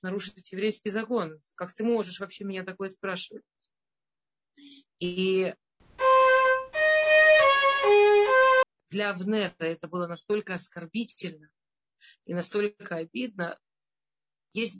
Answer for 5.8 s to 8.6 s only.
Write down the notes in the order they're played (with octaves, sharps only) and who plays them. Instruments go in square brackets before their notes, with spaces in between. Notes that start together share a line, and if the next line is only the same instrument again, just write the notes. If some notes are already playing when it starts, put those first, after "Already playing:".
[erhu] C5
D#5
D#5
C#5
G#4
C5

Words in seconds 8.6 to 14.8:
для Авнера это было настолько оскорбительно и настолько обидно, есть